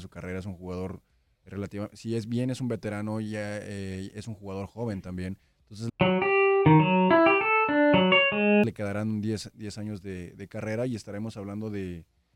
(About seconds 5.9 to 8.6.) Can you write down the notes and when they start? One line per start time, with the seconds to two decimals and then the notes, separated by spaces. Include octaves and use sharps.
6.01 F#3
6.22 G4
6.66 D#3
6.80 F#3
7.11 E4
7.26 G4
7.41 A4
7.69 D4
7.94 F#3
8.12 C#5
8.32 G#3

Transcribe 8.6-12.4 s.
le quedarán 10, 10 años de, carrera y estaremos hablando de,